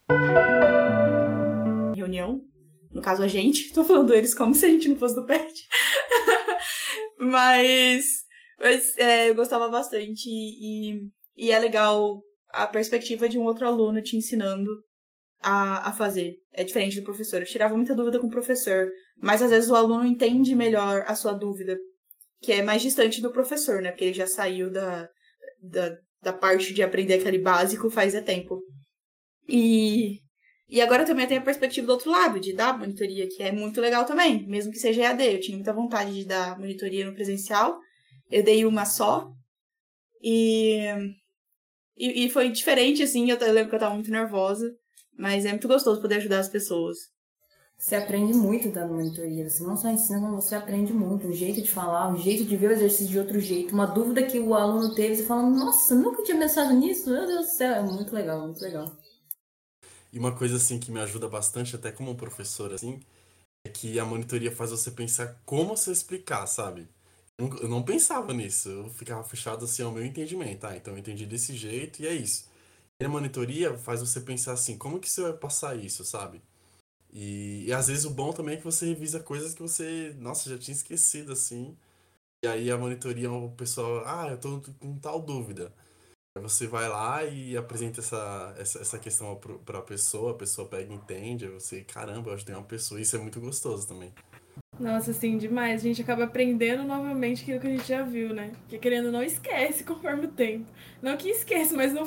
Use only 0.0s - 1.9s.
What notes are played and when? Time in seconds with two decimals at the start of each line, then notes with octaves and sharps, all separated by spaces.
0.09 D3 B4
0.29 F#4
0.35 B4 E5
0.48 B3
0.62 D5
0.68 B3
0.88 A2
1.06 D4
1.26 A2
1.46 A2
1.66 A3